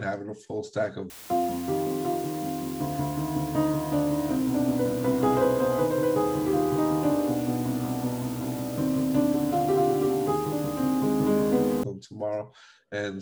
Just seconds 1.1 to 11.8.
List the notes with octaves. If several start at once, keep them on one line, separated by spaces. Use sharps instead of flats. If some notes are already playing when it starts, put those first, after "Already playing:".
F2 F4
F2
D#3 G4
F2
D#3 F4
D#3
F2
F2
D2
D2
D#3
D2
D2 D#4
D#3
D2 D4
D#3
C2 C4
B2
D4
B2
B4
C2
C2 B4
C2 G#4
C5
C2 B4
B2 C5
D#3 B4
C5
D#3
B4
D#2 G#4
D#2
G4
D#2 F4
D#2
D#4
D#3
D4
D#3
B2
B2
C2
C2
B2
C2
C2
C2
D#2 C4
D#2
D#2 D4
D3
D3 F4
D3 G4
F4
D3
G4
D3
D#2 G#4
D#2
D4
D#2
C4
D#2
D#2 G#3
D#2
G#3
D#3
B3
D#3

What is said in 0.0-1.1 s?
having a full stack of